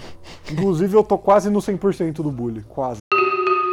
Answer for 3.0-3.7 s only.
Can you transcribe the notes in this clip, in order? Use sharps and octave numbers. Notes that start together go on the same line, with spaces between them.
G4
F#4
F#4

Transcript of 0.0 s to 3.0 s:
Inclusive, eu tô quase no 100% do bully, quase.